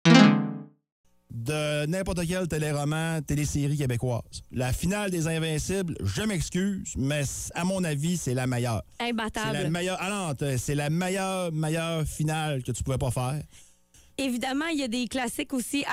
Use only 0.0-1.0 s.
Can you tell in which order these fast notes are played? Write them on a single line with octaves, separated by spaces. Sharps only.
E3 A#3 C4 G#3 D3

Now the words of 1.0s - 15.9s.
de n'importe quel téléroman, télésérie québécoise. La finale des Invincibles, je m'excuse, mais à mon avis, c'est la meilleure. C'est la Imbattable. meilleure. Ah c'est la meilleure, meilleure finale que tu pouvais pas faire. Évidemment, il y a des classiques aussi.